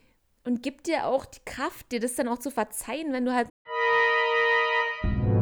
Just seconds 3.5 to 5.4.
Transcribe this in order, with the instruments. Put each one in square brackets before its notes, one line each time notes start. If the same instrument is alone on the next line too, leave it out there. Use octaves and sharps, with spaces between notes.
[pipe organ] A#4 D#5 B5
[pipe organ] F2 B2 [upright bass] G#2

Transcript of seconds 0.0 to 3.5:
und gibt dir auch die Kraft, dir das dann auch zu verzeihen, wenn du halt